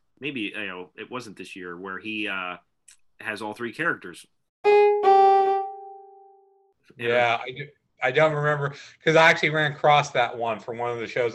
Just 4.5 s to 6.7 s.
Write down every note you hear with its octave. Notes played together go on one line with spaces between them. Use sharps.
G#4
G4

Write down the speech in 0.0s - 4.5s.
Maybe you know it wasn't this year where he uh, has all three characters